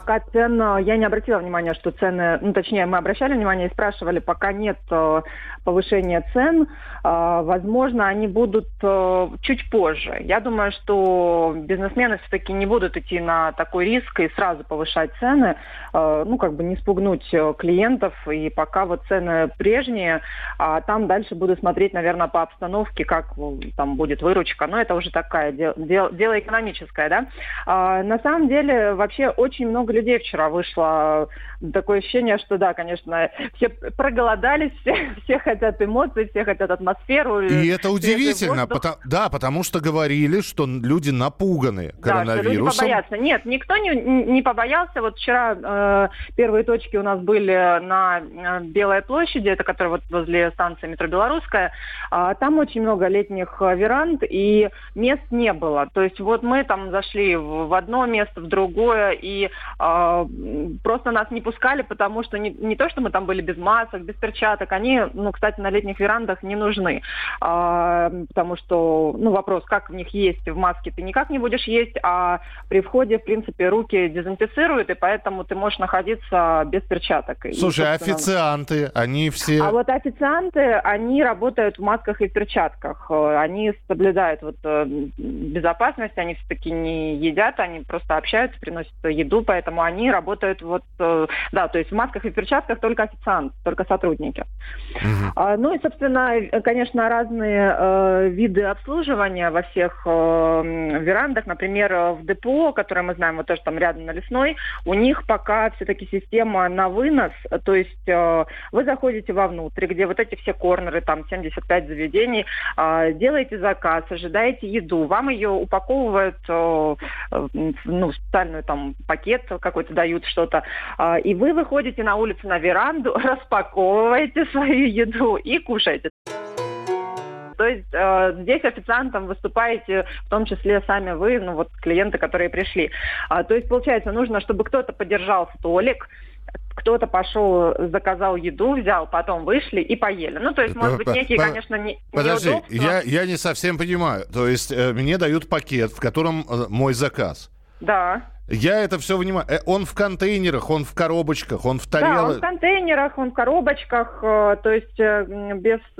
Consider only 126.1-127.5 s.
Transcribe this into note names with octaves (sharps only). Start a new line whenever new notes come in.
E3 G#3 A4
A#2 B4
F#3 A#3
D3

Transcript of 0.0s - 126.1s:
Пока цен, э, я не обратила внимания, что цены, ну точнее, мы обращали внимание и спрашивали, пока нет э, повышения цен, э, возможно, они будут чуть позже. Я думаю, что бизнесмены все-таки не будут идти на такой риск и сразу повышать цены, ну как бы не спугнуть клиентов, и пока вот цены прежние, а там дальше буду смотреть, наверное, по обстановке, как там будет выручка, но это уже такая дело, дело экономическое, да. А, на самом деле, вообще очень очень много людей вчера вышло. Такое ощущение, что да, конечно, все проголодались, все, все хотят эмоций, все хотят атмосферу. И это удивительно, потому, да, потому что говорили, что люди напуганы коронавирусом. Да, что люди побоятся. Нет, никто не, не побоялся. Вот вчера э, первые точки у нас были на э, Белой площади, это которая вот возле станции метро Белорусская. А, там очень много летних э, веранд, и мест не было. То есть вот мы там зашли в одно место, в другое, и э, просто нас не пускали, потому что не, не то, что мы там были без масок, без перчаток, они, ну, кстати, на летних верандах не нужны, э, потому что, ну, вопрос, как в них есть в маске, ты никак не будешь есть, а при входе, в принципе, руки дезинфицируют, и поэтому ты можешь находиться без перчаток. Слушай, и, официанты, они все... А вот официанты, они работают в масках и перчатках, они соблюдают вот э, безопасность, они все-таки не едят, они просто общаются, приносят еду, поэтому они работают вот, э, да, то есть в масках и перчатках только официант, только сотрудники. Угу. Ну и, собственно, конечно, разные э, виды обслуживания во всех э, верандах, например, в ДПО, которое мы знаем, вот тоже там рядом на Лесной, у них пока все-таки система на вынос, то есть э, вы заходите вовнутрь, где вот эти все корнеры, там 75 заведений, э, делаете заказ, ожидаете еду, вам ее упаковывают э, ну, в специальную там пакет какой-то дают что-то, а, и вы выходите на улицу на веранду, распаковываете свою еду и кушаете.